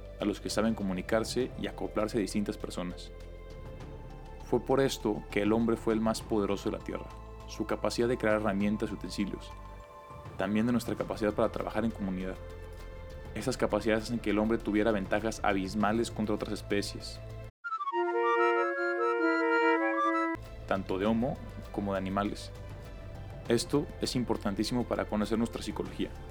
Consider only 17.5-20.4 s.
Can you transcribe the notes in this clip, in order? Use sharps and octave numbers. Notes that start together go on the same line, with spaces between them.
F6
E6
D6
C#6
F4 A#5
A#5
A#4
D6
F4
E6
C#5 E6
F4 F6
A#4 E6
E4 F6
A#4
F6
E4
C#5 G5
C#6
D6
E4
E6